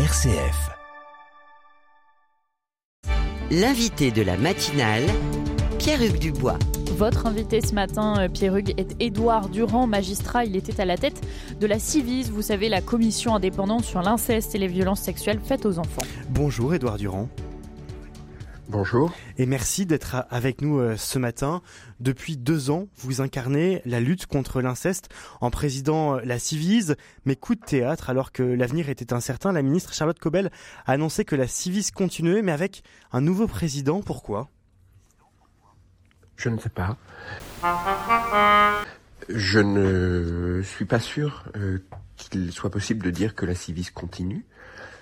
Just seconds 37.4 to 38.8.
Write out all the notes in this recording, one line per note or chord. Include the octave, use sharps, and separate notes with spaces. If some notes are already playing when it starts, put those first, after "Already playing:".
F3
G3
A#3
G#3